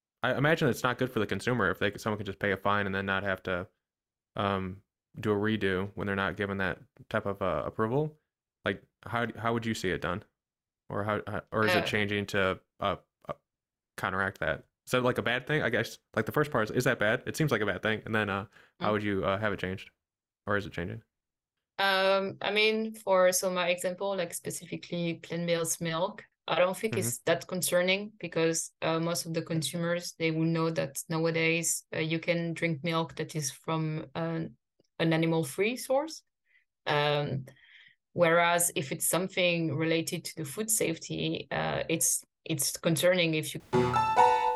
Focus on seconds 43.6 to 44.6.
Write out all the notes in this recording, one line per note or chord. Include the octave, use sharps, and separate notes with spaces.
F2 B2
A5 E6
B4 F#5 A5 A#5